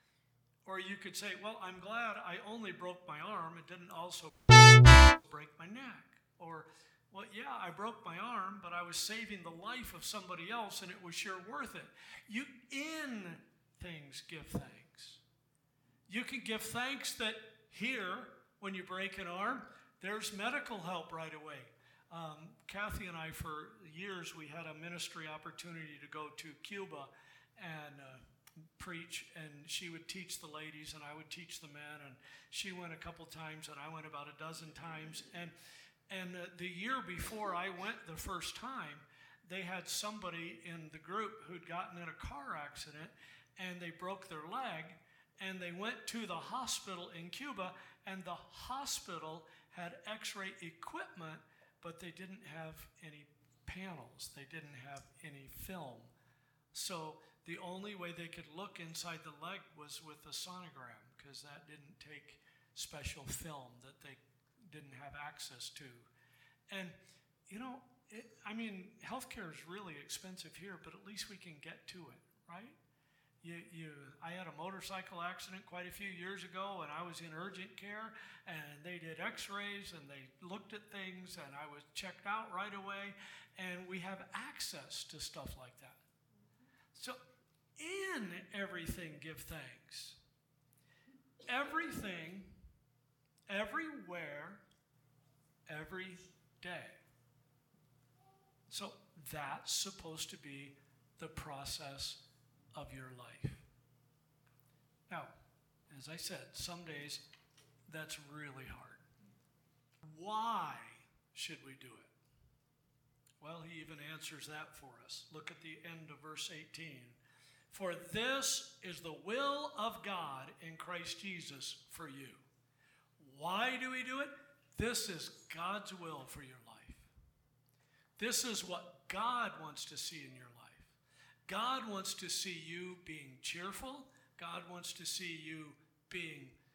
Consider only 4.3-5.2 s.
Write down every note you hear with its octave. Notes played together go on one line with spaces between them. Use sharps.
B2 A4
C2 C4 D4 E4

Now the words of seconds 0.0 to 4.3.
Or you could say, Well, I'm glad I only broke my arm, it didn't also